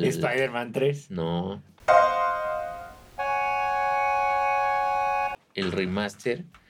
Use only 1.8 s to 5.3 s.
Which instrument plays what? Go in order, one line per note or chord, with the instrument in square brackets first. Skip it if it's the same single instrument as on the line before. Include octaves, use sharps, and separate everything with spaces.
[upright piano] C5 D#5 F5 F#5 C6
[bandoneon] C#5 F#5 G#5